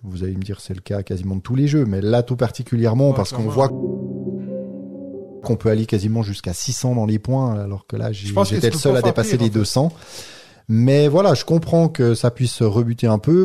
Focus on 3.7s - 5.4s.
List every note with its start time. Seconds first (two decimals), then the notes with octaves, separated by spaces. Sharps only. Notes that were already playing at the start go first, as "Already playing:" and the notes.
Already playing: C3 G3 C#4
3.82 G3
4.03 C#4
4.26 G3
4.48 C5
4.70 C#4
4.92 C#4
5.13 G4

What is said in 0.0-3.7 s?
Vous allez me dire c'est le cas quasiment de tous les jeux, mais là tout particulièrement Ouais, parce qu'on voit ouais.